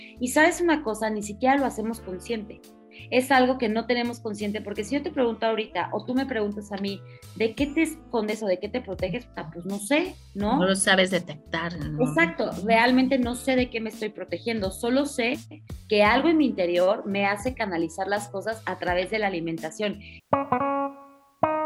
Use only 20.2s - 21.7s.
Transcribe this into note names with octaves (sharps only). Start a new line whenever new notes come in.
C#4
B3
C#4
D#4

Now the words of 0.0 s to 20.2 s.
Y sabes una cosa, ni siquiera lo hacemos consciente es algo que no tenemos consciente, porque si yo te pregunto ahorita o tú me preguntas a mí, ¿de qué te escondes o de qué te proteges? Ah, pues no sé, ¿no? No lo sabes detectar. Exacto, realmente no sé de qué me estoy protegiendo, solo sé que algo en mi interior me hace canalizar las cosas a través de la alimentación.